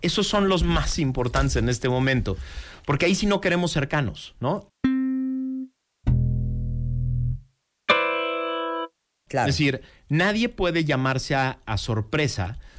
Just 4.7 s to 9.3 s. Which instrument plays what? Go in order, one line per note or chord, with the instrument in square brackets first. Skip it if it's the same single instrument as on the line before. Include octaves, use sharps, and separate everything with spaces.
[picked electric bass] C4
[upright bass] E1 B2
[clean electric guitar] E4 B4 C5 D5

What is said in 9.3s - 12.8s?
Claro. Es decir, nadie puede llamarse a, a sorpresa